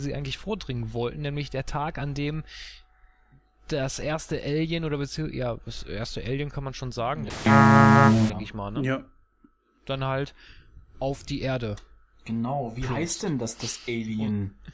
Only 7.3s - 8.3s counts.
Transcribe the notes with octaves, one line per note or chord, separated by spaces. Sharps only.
A2 C#3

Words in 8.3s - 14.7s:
denke ich mal, ne? Ja. Dann halt auf die Erde. Genau, wie heißt denn das, das Alien?